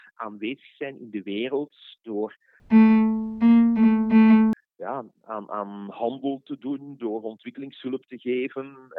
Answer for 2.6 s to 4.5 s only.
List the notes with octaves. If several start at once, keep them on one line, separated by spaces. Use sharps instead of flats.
A3
A#3
A3
A3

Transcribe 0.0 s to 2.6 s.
aanwezig zijn in de wereld door